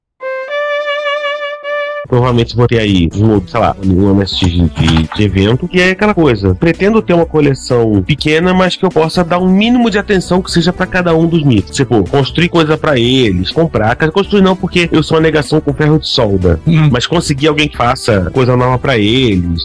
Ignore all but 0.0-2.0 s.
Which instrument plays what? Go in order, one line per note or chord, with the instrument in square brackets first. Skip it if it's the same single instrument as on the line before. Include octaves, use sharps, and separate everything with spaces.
[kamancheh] C5
D5
D5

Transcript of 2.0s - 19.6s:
Provavelmente vou ter aí, um, sei lá, um MSX de, de, evento. E é aquela coisa. Pretendo ter uma coleção pequena, mas que eu possa dar um mínimo de atenção que seja pra cada um dos mitos. Tipo, construir coisa pra eles, comprar. Construir não, porque eu sou uma negação com ferro de solda. Mas conseguir alguém que faça coisa nova pra eles.